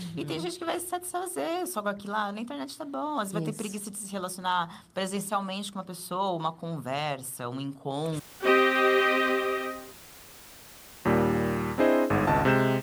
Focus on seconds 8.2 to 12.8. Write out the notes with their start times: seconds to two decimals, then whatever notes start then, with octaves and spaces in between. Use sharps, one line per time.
8.43 C4 G4 D#5
11.05 D#2 A#2 G3
11.78 C4 D4 E4 G#4 C5 D#5
12.10 G1 G#2
12.27 G#1 C#2 D#5 A5
12.45 C3 G#3 G6 E7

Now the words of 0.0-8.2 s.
E tem gente que vai se satisfazer só com aquilo lá. Na internet tá bom. Às vezes vai ter preguiça de se relacionar presencialmente com uma pessoa, uma conversa, um encontro.